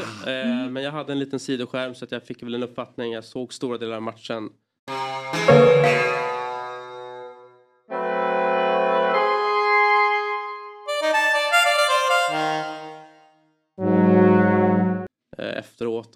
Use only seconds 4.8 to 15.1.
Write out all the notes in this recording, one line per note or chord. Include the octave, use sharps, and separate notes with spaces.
C3
E3 G#3
D3 A#3 B4 C#5
B2 F5
F#3 A3 C4 B4
G#4 C6
D5
D#4
A5
D5
F5
D5
D5
C5
F5
D#3
G#2 F#3